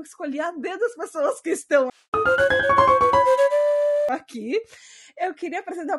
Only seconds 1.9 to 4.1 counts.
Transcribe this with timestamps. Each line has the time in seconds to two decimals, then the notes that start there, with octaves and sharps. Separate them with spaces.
2.14 A4 D#6
2.25 C5 F6
2.38 C#5 F#6
2.50 C5 G#6
2.59 C#5 G6
2.69 C#6
2.76 C#5 C6
2.88 C5 C#6
3.01 B4 C#6
3.13 C#5 B5
3.25 C5
3.38 C#5
3.51 D5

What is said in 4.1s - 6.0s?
aqui. Eu queria apresentar